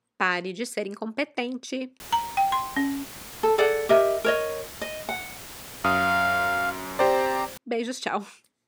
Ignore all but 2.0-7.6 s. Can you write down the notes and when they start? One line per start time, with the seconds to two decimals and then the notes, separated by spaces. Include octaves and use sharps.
2.13 A#5
2.37 G5
2.52 C6
2.76 C#4
3.43 A4
3.58 G#4 A4 D5 F#5
3.89 G4 A#4 D#5 E5
4.24 A#4 C#5 D#5
4.81 D#5
5.09 F#5
5.84 F#2 F5 D#6
6.99 C4 G4 C5 D5 A#5